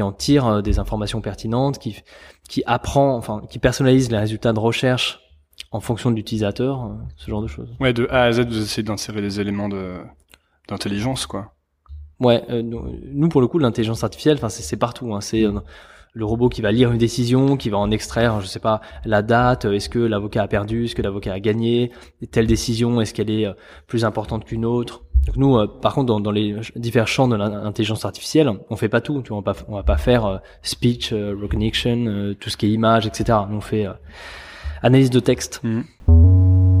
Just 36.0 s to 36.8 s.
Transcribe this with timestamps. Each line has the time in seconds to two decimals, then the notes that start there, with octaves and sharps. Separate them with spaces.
36.08 E2
36.24 F#2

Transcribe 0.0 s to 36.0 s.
en tire euh, des informations pertinentes, qui, qui apprend, enfin, qui personnalise les résultats de recherche en fonction de l'utilisateur, euh, ce genre de choses. Ouais, de A à Z, vous essayez d'insérer des éléments de d'intelligence, quoi. Ouais, euh, nous, pour le coup, l'intelligence artificielle, enfin, c'est partout. Hein, c'est euh, le robot qui va lire une décision, qui va en extraire, je sais pas, la date. euh, Est-ce que l'avocat a perdu Est-ce que l'avocat a gagné Telle décision, est-ce qu'elle est plus importante qu'une autre Donc nous, euh, par contre, dans, dans les divers champs de l'intelligence artificielle, on fait pas tout. Tu vois, on va pas, on va pas faire speech euh, recognition, euh, tout ce qui est image, etc. Nous, on fait euh, analyse de texte Mhm.